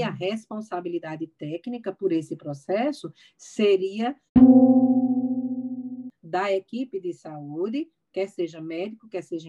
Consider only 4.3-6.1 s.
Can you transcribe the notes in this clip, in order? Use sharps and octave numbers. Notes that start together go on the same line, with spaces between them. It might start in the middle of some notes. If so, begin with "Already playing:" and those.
B3 C4